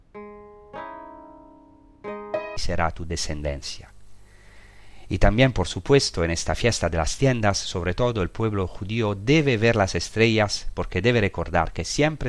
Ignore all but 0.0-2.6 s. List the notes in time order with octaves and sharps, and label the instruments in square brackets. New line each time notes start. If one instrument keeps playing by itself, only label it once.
[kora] G#3
C#4 D#4 E4
G#3 D#4 D#5
[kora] E4 [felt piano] D#5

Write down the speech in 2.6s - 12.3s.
será tu descendencia. Y también, por supuesto, en esta fiesta de las tiendas, sobre todo el pueblo judío debe ver las estrellas porque debe recordar que siempre